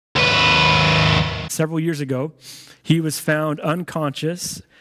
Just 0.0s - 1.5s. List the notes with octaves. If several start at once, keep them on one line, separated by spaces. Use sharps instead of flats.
D#2 B4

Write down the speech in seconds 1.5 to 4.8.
Several years ago, he was found unconscious